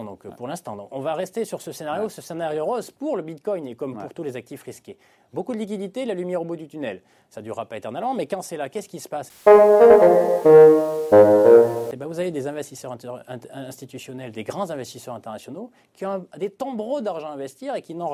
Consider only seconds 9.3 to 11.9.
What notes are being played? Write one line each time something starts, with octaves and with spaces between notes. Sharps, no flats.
G#3
A#3
G#3
F3
D#3
G#2
A#2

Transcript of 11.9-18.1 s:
Eh ben, Vous avez des investisseurs institutionnels, des grands investisseurs internationaux qui ont des tombereaux d'argent à investir et qui n'ont